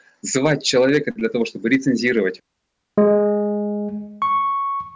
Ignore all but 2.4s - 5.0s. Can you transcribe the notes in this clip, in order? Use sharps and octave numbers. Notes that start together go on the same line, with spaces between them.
G#3
C#6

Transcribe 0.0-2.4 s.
звать человека для того, чтобы рецензировать